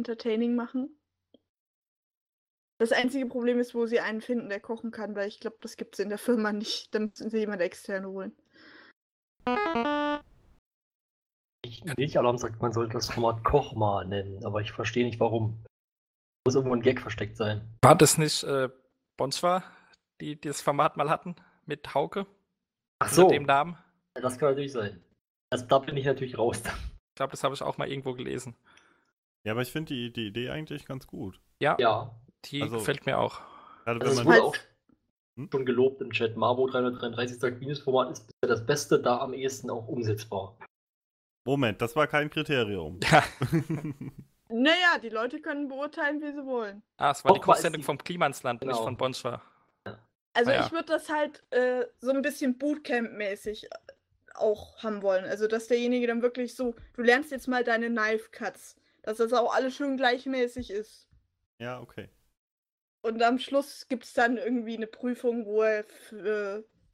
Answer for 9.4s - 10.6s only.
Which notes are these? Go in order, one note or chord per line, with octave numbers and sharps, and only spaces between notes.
B3
G#4
E4
A#3
D4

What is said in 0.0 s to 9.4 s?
entertaining machen. Das einzige Problem ist, wo sie einen finden, der kochen kann, weil ich glaube, das gibt es in der Firma nicht. Da müssen sie jemand extern holen.